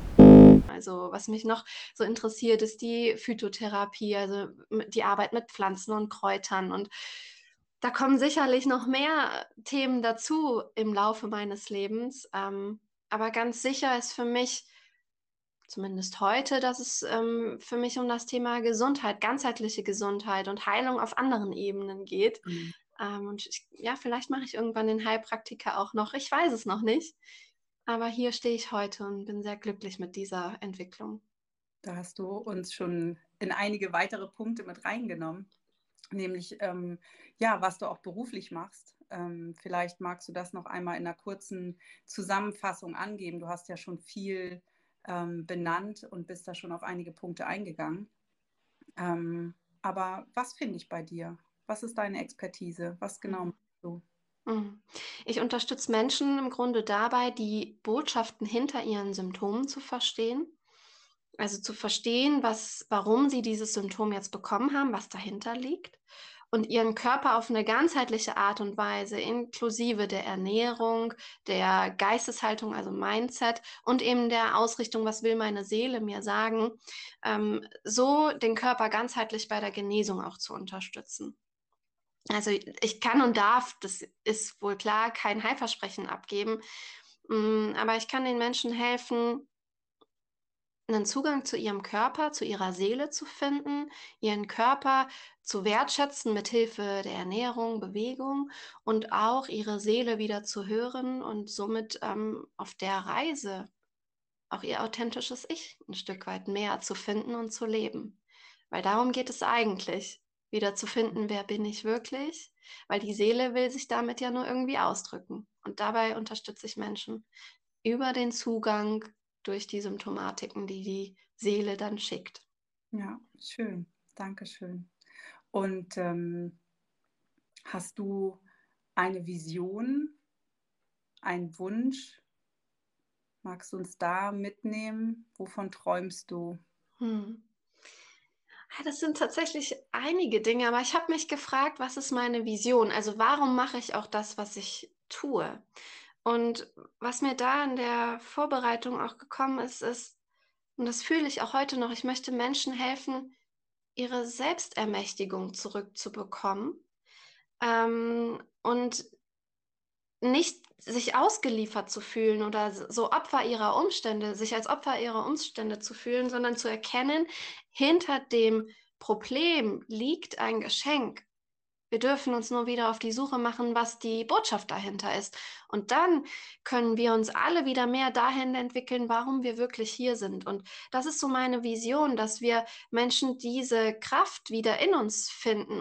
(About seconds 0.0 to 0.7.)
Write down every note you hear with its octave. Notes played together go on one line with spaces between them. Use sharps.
G#1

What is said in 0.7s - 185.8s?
Also was mich noch so interessiert, ist die Phytotherapie, also die Arbeit mit Pflanzen und Kräutern und da kommen sicherlich noch mehr Themen dazu im Laufe meines Lebens. Ähm, aber ganz sicher ist für mich, zumindest heute, dass es ähm, für mich um das Thema Gesundheit, ganzheitliche Gesundheit und Heilung auf anderen Ebenen geht. Mhm. Ähm, und ich, ja, vielleicht mache ich irgendwann den Heilpraktiker auch noch. Ich weiß es noch nicht. Aber hier stehe ich heute und bin sehr glücklich mit dieser Entwicklung. Da hast du uns schon in einige weitere Punkte mit reingenommen, nämlich ähm, ja, was du auch beruflich machst. Ähm, vielleicht magst du das noch einmal in einer kurzen Zusammenfassung angeben. Du hast ja schon viel ähm, benannt und bist da schon auf einige Punkte eingegangen. Ähm, aber was finde ich bei dir? Was ist deine Expertise? Was genau mhm. machst du? Mhm. Ich unterstütze Menschen im Grunde dabei, die Botschaften hinter ihren Symptomen zu verstehen. Also zu verstehen, was, warum sie dieses Symptom jetzt bekommen haben, was dahinter liegt und ihren Körper auf eine ganzheitliche Art und Weise, inklusive der Ernährung, der Geisteshaltung, also Mindset und eben der Ausrichtung, was will meine Seele mir sagen, ähm, so den Körper ganzheitlich bei der Genesung auch zu unterstützen. Also ich kann und darf, das ist wohl klar, kein Heilversprechen abgeben, mm, aber ich kann den Menschen helfen, einen Zugang zu ihrem Körper, zu ihrer Seele zu finden, ihren Körper zu wertschätzen mit Hilfe der Ernährung, Bewegung und auch ihre Seele wieder zu hören und somit ähm, auf der Reise auch ihr authentisches Ich ein Stück weit mehr zu finden und zu leben. Weil darum geht es eigentlich, wieder zu finden, wer bin ich wirklich, weil die Seele will sich damit ja nur irgendwie ausdrücken. Und dabei unterstütze ich Menschen über den Zugang durch die Symptomatiken, die die Seele dann schickt. Ja, schön. Dankeschön. Und ähm, hast du eine Vision, einen Wunsch? Magst du uns da mitnehmen? Wovon träumst du? Hm. Das sind tatsächlich einige Dinge, aber ich habe mich gefragt, was ist meine Vision? Also warum mache ich auch das, was ich tue? Und was mir da in der Vorbereitung auch gekommen ist, ist, und das fühle ich auch heute noch, ich möchte Menschen helfen, ihre Selbstermächtigung zurückzubekommen ähm, und nicht sich ausgeliefert zu fühlen oder so Opfer ihrer Umstände, sich als Opfer ihrer Umstände zu fühlen, sondern zu erkennen, hinter dem Problem liegt ein Geschenk wir dürfen uns nur wieder auf die Suche machen, was die Botschaft dahinter ist. Und dann können wir uns alle wieder mehr dahin entwickeln, warum wir wirklich hier sind. Und das ist so meine Vision, dass wir Menschen diese Kraft wieder in uns finden,